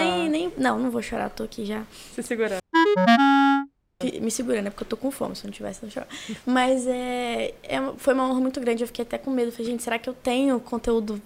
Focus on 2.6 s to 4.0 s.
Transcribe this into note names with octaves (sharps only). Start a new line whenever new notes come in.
E4
G#4
F#3
A#3
C#4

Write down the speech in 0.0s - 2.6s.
nem, nem. Não, não vou chorar, tô aqui já. Se segurando.